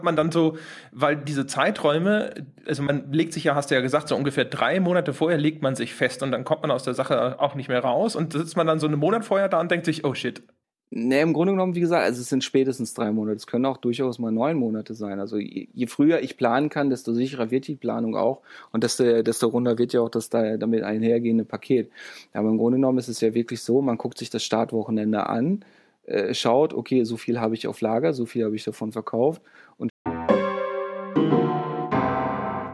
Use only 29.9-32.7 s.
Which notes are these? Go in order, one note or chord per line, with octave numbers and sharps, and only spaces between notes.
E2
G3 C5 C#5
D#3 E3 G#3
D3 D#3 F3 F#3 A#3
G1 C#2 F#2 C3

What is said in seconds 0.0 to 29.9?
man dann so, weil diese Zeiträume, also man legt sich ja, hast du ja gesagt, so ungefähr drei Monate vorher legt man sich fest und dann kommt man aus der Sache auch nicht mehr raus und sitzt man dann so einen Monat vorher da und denkt sich, oh shit. Nee, im Grunde genommen, wie gesagt, also es sind spätestens drei Monate. Es können auch durchaus mal neun Monate sein. Also je, je früher ich planen kann, desto sicherer wird die Planung auch und desto, desto runder wird ja auch das da, damit einhergehende Paket. Aber im Grunde genommen ist es ja wirklich so, man guckt sich das Startwochenende an, äh, schaut, okay, so viel habe ich auf Lager, so viel habe ich davon verkauft und